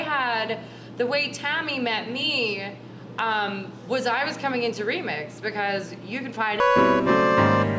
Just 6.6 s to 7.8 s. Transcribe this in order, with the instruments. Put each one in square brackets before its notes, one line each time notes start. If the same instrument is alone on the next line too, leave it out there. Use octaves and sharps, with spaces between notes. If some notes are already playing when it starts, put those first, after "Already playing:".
Already playing: [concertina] B4 C#5
[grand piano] B2 G3 C4 E4
[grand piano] C#3 F#3 A3 [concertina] C5 D5
[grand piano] G#2 D#3 G3 A#3 C#4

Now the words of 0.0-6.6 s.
had the way tammy met me um, was i was coming into remix because you can find